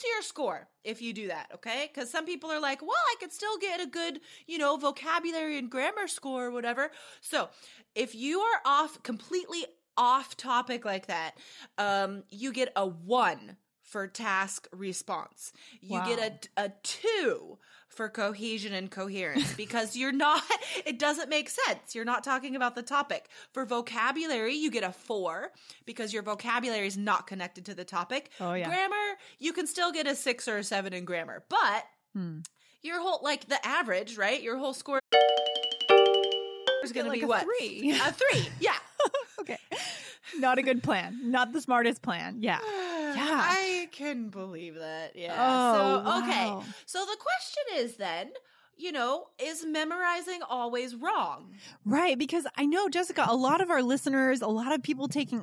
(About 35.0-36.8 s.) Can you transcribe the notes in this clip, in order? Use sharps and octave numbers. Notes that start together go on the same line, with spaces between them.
A#4 D5 F#5 F#7
G7
F#7
G7
F#7
G7
F#7
G7
F#7
G4 A#4 D5 G5 G7
F#7
G7
F#7
G7
F#7
C5 G7